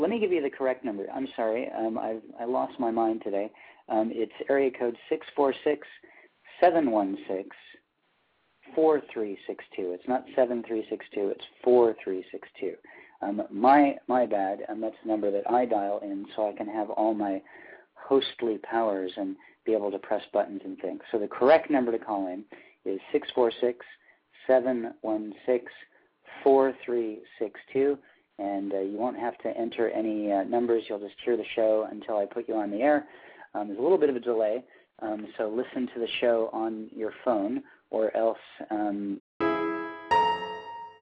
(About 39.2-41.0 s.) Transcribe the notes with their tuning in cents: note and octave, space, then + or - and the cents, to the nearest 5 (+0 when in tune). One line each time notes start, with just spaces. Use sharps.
E4 +0 G#4 +0
A4 -20 A#5 +0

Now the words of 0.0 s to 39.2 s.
let me give you the correct number. I'm sorry. Um, I've I lost my mind today. Um, it's area code six four six seven one six 4362. It's not 7362, it's 4362. Um, my, my bad, and that's the number that I dial in so I can have all my hostly powers and be able to press buttons and things. So the correct number to call in is 646 716 4362. And uh, you won't have to enter any uh, numbers. You'll just hear the show until I put you on the air. Um, there's a little bit of a delay, um, so listen to the show on your phone or else um,